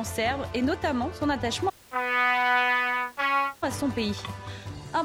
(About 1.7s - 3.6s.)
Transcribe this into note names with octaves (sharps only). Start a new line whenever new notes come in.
B3
C#4